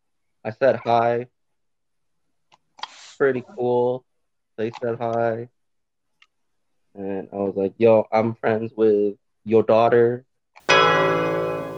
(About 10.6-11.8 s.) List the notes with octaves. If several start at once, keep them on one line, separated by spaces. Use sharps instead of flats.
A1 D3 E3 C#4 G#4 G#5